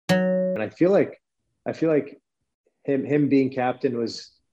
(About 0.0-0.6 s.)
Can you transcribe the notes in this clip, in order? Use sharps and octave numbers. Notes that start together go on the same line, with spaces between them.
F#3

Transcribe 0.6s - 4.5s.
And I feel like I feel like him him being captain was